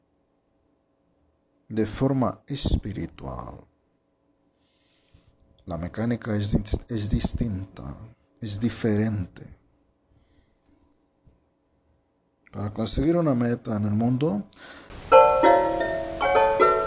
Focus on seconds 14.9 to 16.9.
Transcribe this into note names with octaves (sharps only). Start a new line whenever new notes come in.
A#4 C5 D5 F#5 A5 C#6
E4 F#4 C#5 D#5 F5
E5
C#5 F#5 G#5 C#6
A4 C#5 D#5 A5
F#4 A4 B4 E5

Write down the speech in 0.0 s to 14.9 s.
de forma espiritual. La mecánica es, es distinta, es diferente. Para conseguir una meta en el mundo,